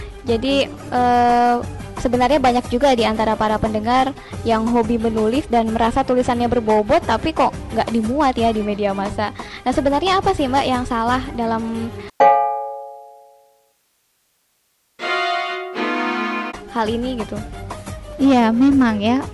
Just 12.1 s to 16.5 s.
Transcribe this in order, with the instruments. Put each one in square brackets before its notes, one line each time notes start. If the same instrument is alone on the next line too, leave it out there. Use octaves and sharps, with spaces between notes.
[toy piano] A4 C#5 F5 G#5
[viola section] F4 F#4 D#5 F5 F#5
A3 B3 D#4 F4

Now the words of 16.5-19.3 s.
hal ini gitu? Iya, memang ya.